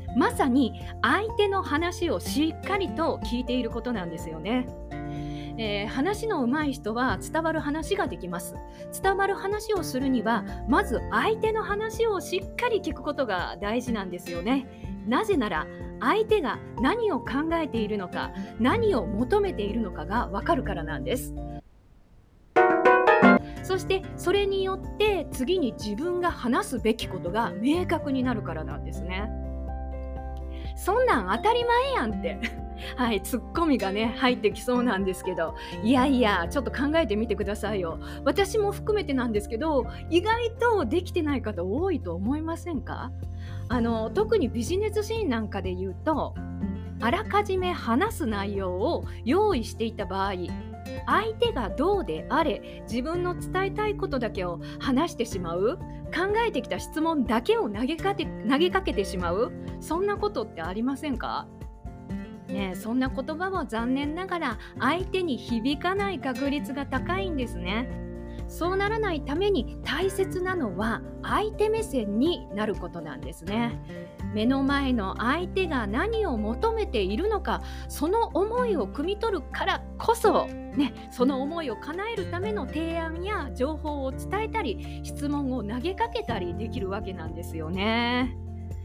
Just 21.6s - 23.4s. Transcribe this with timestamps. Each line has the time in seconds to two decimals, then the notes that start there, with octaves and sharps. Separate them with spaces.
22.56 F4 F#4 A#4 D#5 F#5
22.70 E4
22.85 F#4 B4 C5
23.07 A4 A#4 D#5 G#5 A5
23.22 G3 B3 C5 F5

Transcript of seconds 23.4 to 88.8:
そしてそれによって次に自分が話すべきことが明確になるからなんですね。そんなん当たり前やんって。はい、ツッコミがね、入ってきそうなんですけど、いやいや、ちょっと考えてみてくださいよ。私も含めてなんですけど、意外とできてない方多いと思いませんか？あの、特にビジネスシーンなんかで言うと、あらかじめ話す内容を用意していた場合、相手がどうであれ自分の伝えたいことだけを話してしまう考えてきた質問だけを投げかけ投げかけてしまうそんなことってありませんか？ねそんな言葉は残念ながら相手に響かない確率が高いんですね。そうならないために大切なのは相手目線になることなんですね目の前の相手が何を求めているのかその思いを汲み取るからこそね、その思いを叶えるための提案や情報を伝えたり質問を投げかけたりできるわけなんですよね。